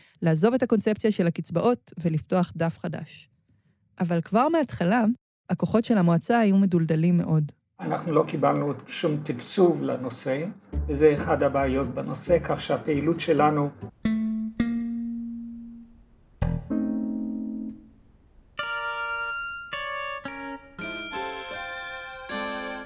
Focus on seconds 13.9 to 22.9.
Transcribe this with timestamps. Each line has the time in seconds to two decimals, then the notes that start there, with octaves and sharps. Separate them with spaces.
14.05 A3
14.60 A#3
16.41 E1
16.70 A3 C4 C#4 D#4
18.59 A#4 D5 F6
19.73 C#5 D5
20.25 C#4 A#4
20.79 F3 G#3 D#4 E4 F6 D7
21.12 C#4 G4 A4 C5 F5 A5 G#6
21.51 C5 D5 F5 G5 A6
22.29 G#3 C4 F4 A4 D5 G#6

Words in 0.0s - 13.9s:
לעזוב את הקונספציה של הקצבאות ולפתוח דף חדש. אבל כבר מההתחלה, הכוחות של המועצה היו מדולדלים מאוד. אנחנו לא קיבלנו שום תקצוב לנושא, וזה אחד הבעיות בנושא, כך שהפעילות שלנו